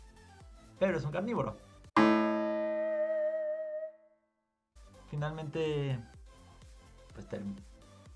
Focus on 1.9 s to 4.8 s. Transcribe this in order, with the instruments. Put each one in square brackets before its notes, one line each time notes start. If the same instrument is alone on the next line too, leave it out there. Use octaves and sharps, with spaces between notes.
[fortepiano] A2 [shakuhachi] D#5